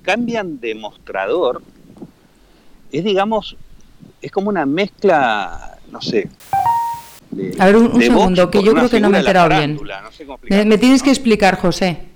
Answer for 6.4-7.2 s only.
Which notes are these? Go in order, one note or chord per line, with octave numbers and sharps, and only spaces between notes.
G5
F#5
A#5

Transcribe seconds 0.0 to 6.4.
Cambian de mostrador. Es, digamos, es como una mezcla, no sé.